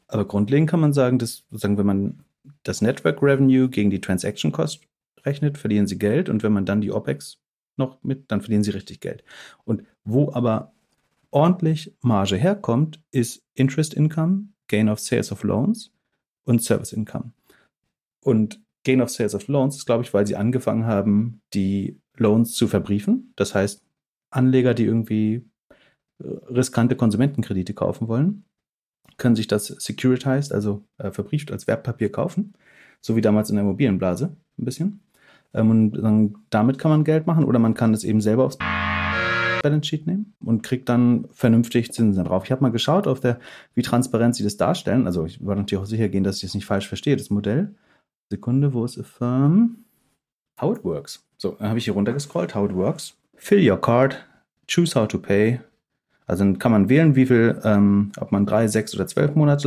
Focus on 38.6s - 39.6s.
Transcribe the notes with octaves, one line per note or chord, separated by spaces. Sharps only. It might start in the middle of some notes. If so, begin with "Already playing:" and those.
Already playing: F2 D#3 G#3
A#2 F#3 A#4 C#5